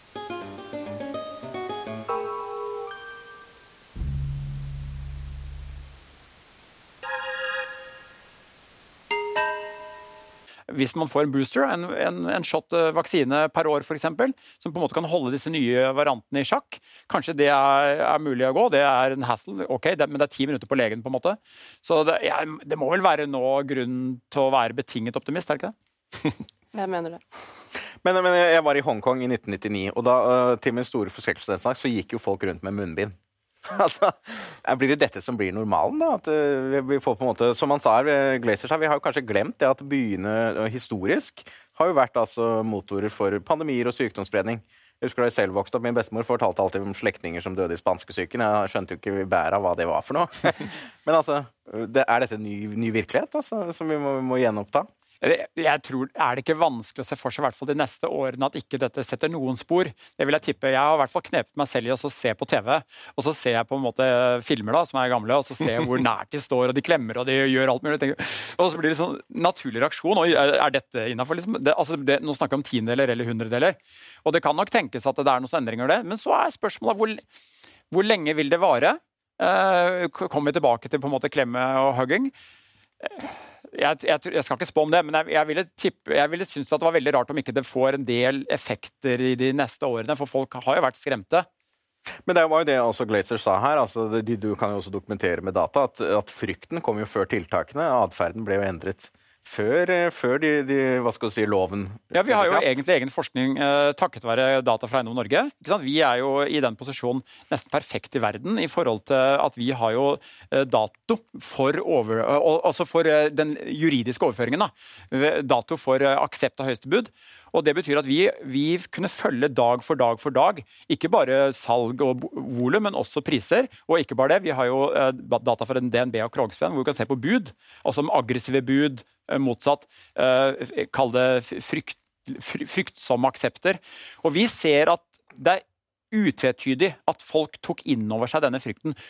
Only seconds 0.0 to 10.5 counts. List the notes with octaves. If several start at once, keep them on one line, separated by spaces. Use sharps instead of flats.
G#4
F4
G2
G4
D4
G#2
C#4
D#5
C3
F#4
G#4
A2
G#4 A#4 G5 B5 C#6 E6
D6 G6
E1 C#2
C5 G#5 A#5 D#6 F6 G#6
G#4 A#5 C7 F7
D#5 A5 B5 G6 A#6 E7